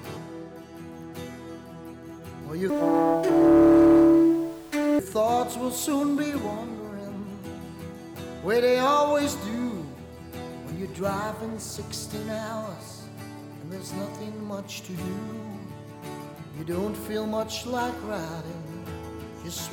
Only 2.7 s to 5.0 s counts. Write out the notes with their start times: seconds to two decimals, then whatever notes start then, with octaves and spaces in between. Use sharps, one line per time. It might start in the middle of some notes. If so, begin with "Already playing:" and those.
Already playing: D4
2.80 E3
3.23 F#4
3.28 D3 E4
4.72 D4